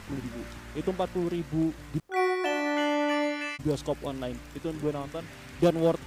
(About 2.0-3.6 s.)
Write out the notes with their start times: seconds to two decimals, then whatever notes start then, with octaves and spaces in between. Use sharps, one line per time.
2.12 F#4 F#6 B6 D7
2.44 D4 A6 E7 G7
2.77 F#6 C7 F#7
3.09 D6 A6 D7 F#7
3.41 A6 C7 E7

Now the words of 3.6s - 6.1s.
bioskop online. Itu gue nonton. Dan worth